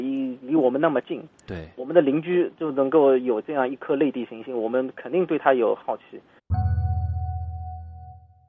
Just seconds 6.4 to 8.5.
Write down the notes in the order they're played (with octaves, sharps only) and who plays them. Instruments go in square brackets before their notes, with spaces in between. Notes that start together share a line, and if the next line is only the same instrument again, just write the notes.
[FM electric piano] E2 G2 B2 F#5